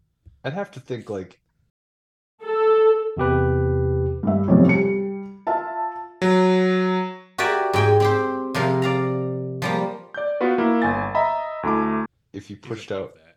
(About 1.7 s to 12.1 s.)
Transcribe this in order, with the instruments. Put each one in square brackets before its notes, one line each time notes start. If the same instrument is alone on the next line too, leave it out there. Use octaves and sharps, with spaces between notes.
[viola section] A4
[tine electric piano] E2 C3 G4 B4
[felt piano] G2 E5
B1 F2 A2 C3 F3
G3 C#7
F4 E5 A5
[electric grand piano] F#3
[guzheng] F#4 G4 A#4 D5 E5 G#5
G#2 G5 G#5
C4 G4 C5
C3 F3 A#4 F5
D5 F5 A#5
F3 G3 A#3
[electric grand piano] D5 G6
B3 F4 F#4 B4
A#3 E4
G1 G#5 A6
D#5 E5 A#5 B5
D2 A3 E4 D6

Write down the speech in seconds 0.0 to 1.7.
I'd have to think like